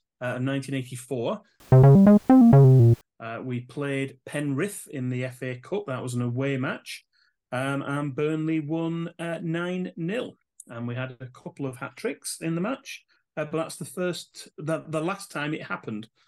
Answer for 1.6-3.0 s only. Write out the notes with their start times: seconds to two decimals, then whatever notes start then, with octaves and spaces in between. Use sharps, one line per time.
1.72 C3
1.83 C#3
1.95 G3
2.07 G#3
2.30 C4
2.41 A#3
2.53 C#3
2.64 C3
2.79 A#2